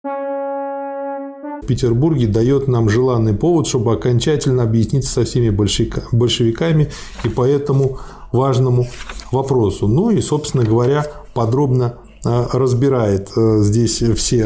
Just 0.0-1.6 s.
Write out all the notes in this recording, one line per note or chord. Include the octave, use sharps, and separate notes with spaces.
C#4
D4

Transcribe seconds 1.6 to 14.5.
в Петербурге дает нам желанный повод, чтобы окончательно объясниться со всеми большевиками и по этому важному вопросу. Ну и, собственно говоря, подробно а, разбирает а, здесь все